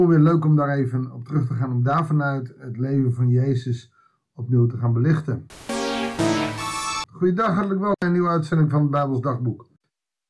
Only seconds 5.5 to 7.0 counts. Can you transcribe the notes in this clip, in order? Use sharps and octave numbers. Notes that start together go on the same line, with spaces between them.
A#3 C#4 G4
A2 D3 E3 D#4 E4
A5 C#6 D6 E6